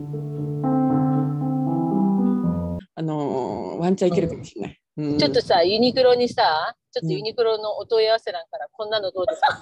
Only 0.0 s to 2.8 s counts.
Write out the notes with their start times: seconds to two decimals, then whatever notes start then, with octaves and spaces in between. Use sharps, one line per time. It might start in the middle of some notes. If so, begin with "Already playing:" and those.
Already playing: D3
0.13 A3
0.38 D3
0.64 C4
0.90 D3
1.15 D3
1.41 C4
1.66 E3
1.91 G3
2.18 B3
2.44 F2